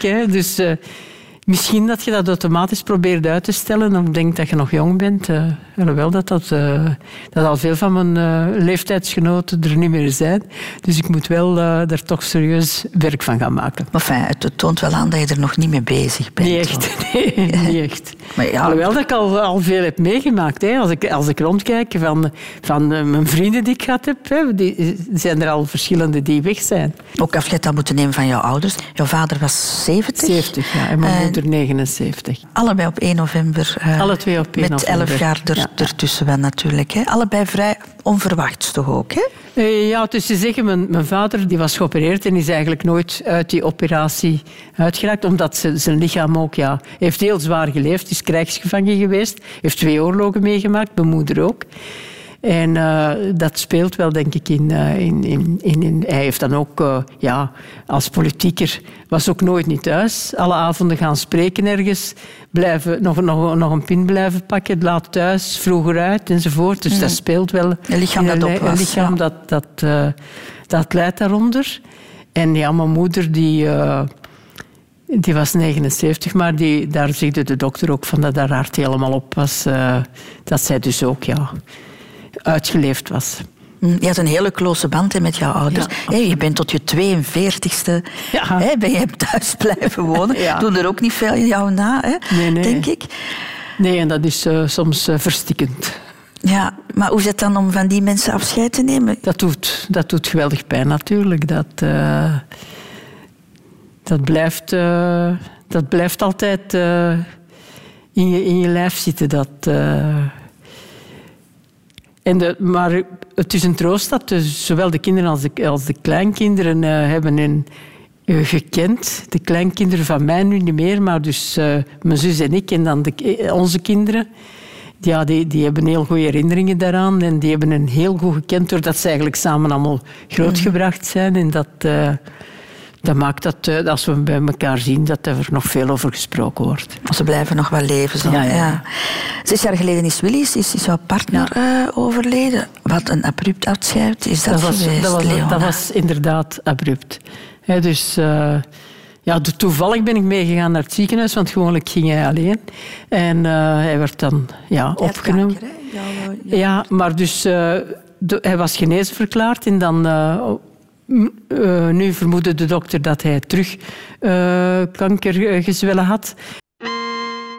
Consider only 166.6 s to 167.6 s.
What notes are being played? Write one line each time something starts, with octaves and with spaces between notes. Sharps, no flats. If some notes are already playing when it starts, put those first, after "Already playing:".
A#3 C6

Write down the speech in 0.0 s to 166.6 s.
Hè. Dus eh, misschien dat je dat automatisch probeert uit te stellen. Dan denk dat je nog jong bent. eh alhoewel dat, dat, eh, dat al veel van mijn eh, leeftijdsgenoten er niet meer zijn. Dus ik moet wel daar toch serieus werk van gaan maken. Maar fijn, het toont wel aan dat je er nog niet mee bezig bent. Niet echt. Nee, niet echt. Maar ja, Alhoewel dat ik al, al veel heb meegemaakt. Hè. Als, ik, als ik rondkijk van, van mijn vrienden die ik gehad heb, hè, die, zijn er al verschillende die weg zijn. Ook afscheid dat moeten nemen van jouw ouders. Jouw vader was 70. 70, ja. En mijn En moeder 79. Allebei op 1 november. eh, Alle twee op 1 Met november. 11 jaar er, Ja. ertussen wel natuurlijk. Hè. Allebei vrij onverwachts toch ook, hè? Eh, Ja, dus te zeggen, mijn, mijn vader die was geopereerd en is eigenlijk nooit uit die operatie uitgeraakt, omdat ze, zijn lichaam ook, ja, heeft heel zwaar geleefd, is krijgsgevangen geweest, heeft twee oorlogen meegemaakt, mijn moeder ook. En eh, dat speelt wel, denk ik, in, eh, in, in, in, in- Hij heeft dan ook, eh, ja, als politieker, was ook nooit niet thuis. Alle avonden gaan spreken ergens, blijven, nog, nog, nog een pin blijven pakken, laat thuis, vroeger uit enzovoort. Dus dat speelt wel. Een lichaam dat li- op was, Een lichaam ja. dat, dat, dat leidt daaronder. En ja, mijn moeder, die, die was 79, maar die, daar zegde de dokter ook van dat haar hart helemaal op was. dat zij dus ook ja, uitgeleefd was. Hm, Je had een hele close band hè, met jouw ouders. Ja, je bent tot je 42ste Ja. hè, ben je thuis blijven wonen. Ja. Doen er ook niet veel jou na, hè, Nee, nee. denk ik. Nee, en dat is eh, soms eh, verstikkend. Ja, maar hoe is het dan om van die mensen afscheid te nemen? Dat doet, dat doet geweldig pijn natuurlijk. Dat, eh, dat, blijft, dat blijft altijd in, je, in je lijf zitten. Dat. En maar het is een troost dat de- zowel de kinderen als de, als de kleinkinderen eh, hebben een, eh, gekend. De kleinkinderen van mij nu niet meer, maar dus eh, mijn zus en ik en dan de, eh, onze kinderen. Ja, die, die hebben heel goede herinneringen daaraan. En die hebben een heel goed gekend doordat ze eigenlijk samen allemaal grootgebracht zijn. En dat, eh, dat maakt dat als we bij elkaar zien, dat er nog veel over gesproken wordt. Ze blijven nog wel leven. Zo. Ja, ja. Zes jaar geleden is Willy, is, is jouw partner eh, overleden. Wat een abrupt afscheid is dat, dat, was, geweest, dat, was, dat was inderdaad abrupt. Hè, dus eh, ja, to- toevallig ben ik meegegaan naar het ziekenhuis, want gewoonlijk ging hij alleen. En eh, hij werd dan ja, opgenomen. kanker, Ja, maar dus de- hij was genezen verklaard en dan eh, nu vermoedde de dokter dat hij terug eh, kankergezwellen had.